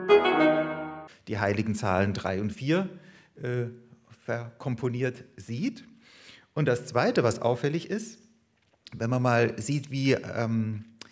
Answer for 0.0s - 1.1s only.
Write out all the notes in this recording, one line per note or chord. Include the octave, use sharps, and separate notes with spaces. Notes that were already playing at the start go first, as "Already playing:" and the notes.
Already playing: F#3
E2 G#4
F#4
D#3
D#4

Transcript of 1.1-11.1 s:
die heiligen Zahlen 3 und 4 äh, verkomponiert sieht. Und das Zweite, was auffällig ist, wenn man mal sieht, wie ähm,